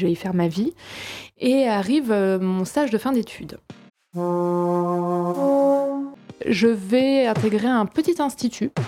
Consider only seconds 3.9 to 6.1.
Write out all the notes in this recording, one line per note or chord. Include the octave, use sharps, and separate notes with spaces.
F3
C#4